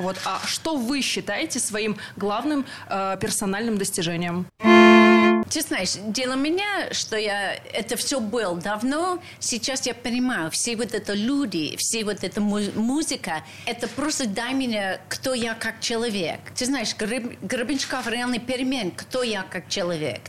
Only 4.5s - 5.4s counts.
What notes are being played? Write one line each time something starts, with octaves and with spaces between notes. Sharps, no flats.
A3 F4